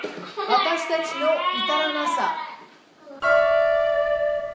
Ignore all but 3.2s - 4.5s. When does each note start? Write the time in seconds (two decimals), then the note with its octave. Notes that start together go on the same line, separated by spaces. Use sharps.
3.22 D5 E5 C#6 F6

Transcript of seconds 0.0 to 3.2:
私たちの至らなさ